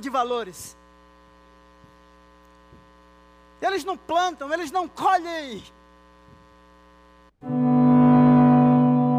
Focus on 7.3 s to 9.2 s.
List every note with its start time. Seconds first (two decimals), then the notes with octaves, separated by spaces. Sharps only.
7.46 D3 B3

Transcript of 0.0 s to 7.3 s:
de valores, eles não plantam, eles não colhem